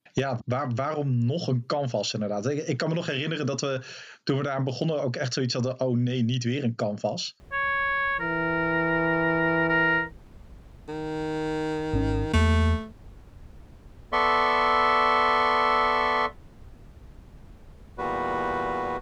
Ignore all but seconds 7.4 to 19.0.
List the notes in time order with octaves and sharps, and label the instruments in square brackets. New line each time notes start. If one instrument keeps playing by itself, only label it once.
[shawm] C#5
[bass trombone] E3 [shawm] A#4
[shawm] A#4
[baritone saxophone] D#3
[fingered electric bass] G#1 C#4
[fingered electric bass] E2 A#3 [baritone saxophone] A3
[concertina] B3 A4 D5 E5 C6 C#6
[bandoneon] E2 A#2 G3 F#4 B4